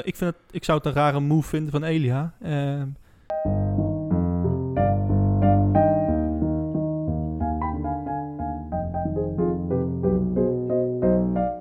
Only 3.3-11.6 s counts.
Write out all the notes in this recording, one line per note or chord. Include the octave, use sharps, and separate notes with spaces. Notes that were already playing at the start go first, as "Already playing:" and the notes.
Already playing: D#5 G5
G1
D#3
F2
C3
G1 D5 F5
G1
G2 D5 F5
D#3 D#5 G5
D#2
D#3
D#3
D#2
D#2 F5 G#5
G5 B5
D3
F5 G#5
D3 F5 G#5
D#2 F5 G#5
F1 D#5 G5
D#5 G5
D#3
G#4 C5
F2 F4 G#4
C3 G4 B4
B1 G4 B4
B2 G#4 C5
B2 C5 D#5
B1 C5 D#5
D5 F5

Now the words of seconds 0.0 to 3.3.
ik, vind het, ik zou het een rare move vinden van Elia. Ehm,